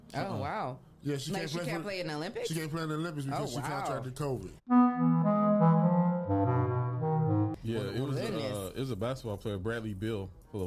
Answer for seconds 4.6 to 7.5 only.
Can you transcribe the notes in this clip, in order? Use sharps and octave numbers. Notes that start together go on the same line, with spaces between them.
B3
E3
G#3
E3
F3
G2
B2
B2
D#3
G#2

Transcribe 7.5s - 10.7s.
Yeah, One- it was of uh, it was a basketball player, Bradley Beal, for the